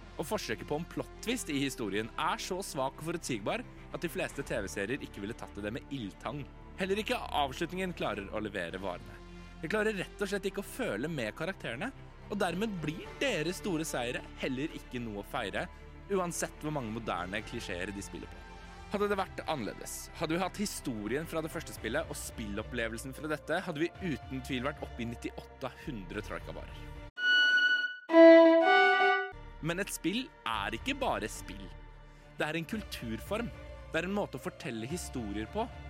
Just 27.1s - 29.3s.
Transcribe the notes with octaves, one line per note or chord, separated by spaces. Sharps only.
F#6
E4
G4 F#5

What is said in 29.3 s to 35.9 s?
Men et spill er ikke bare spill. Det er en kulturform. Det er en måte å fortelle historier på.